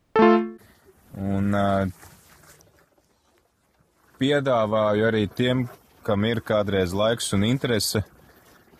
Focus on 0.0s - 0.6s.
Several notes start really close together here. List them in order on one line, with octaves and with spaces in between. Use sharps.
A4 A3 F4